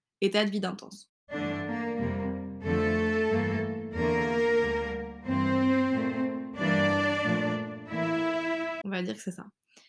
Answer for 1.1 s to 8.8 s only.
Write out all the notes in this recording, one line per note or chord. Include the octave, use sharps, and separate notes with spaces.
G2 D3 E3 A3 D4
A#3
F2 C3 G3 A#3
F2 D3 F3 A3 A4
G2 E3 A#3
E2 D3 A3 A#3 A#4
D2 D3 G3
G2 E3 A#3 C4 C5
A#2 A3
G2 E3 G3 A#3 D4 D5
A#2 F3 A3
A2 E3 A#3 E4 E5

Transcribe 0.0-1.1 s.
état de vide intense.